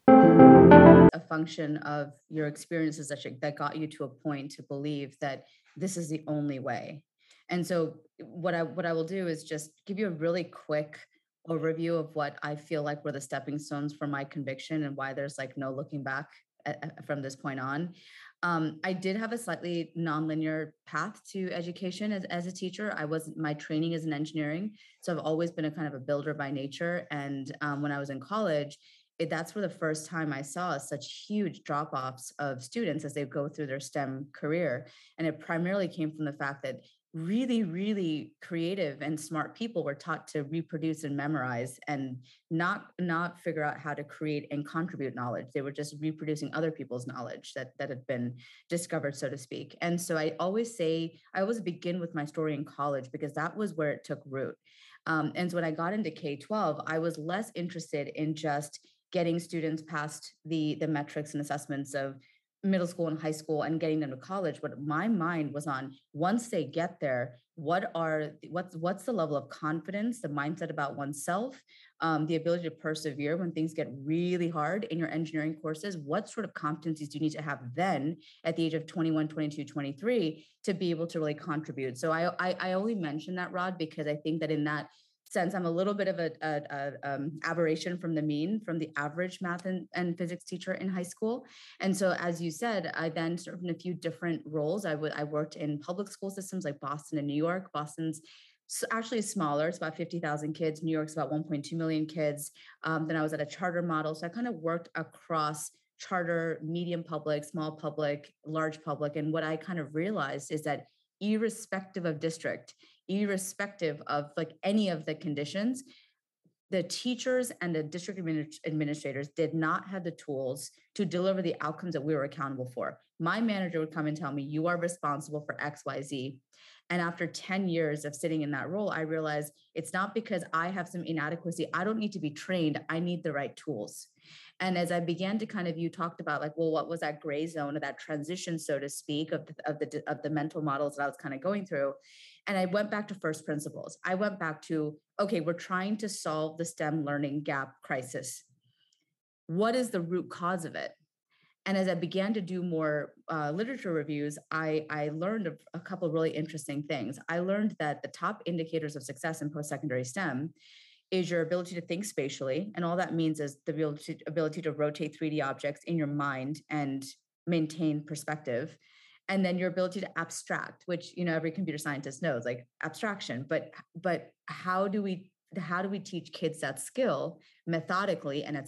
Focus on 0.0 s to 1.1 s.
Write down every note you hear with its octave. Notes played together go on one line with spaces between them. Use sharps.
A3 C4
E3
C3 C4
F2
A3 D4
E3 E4